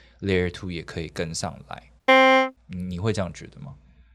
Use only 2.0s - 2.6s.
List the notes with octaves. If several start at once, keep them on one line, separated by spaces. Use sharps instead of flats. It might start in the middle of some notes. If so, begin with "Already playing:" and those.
C4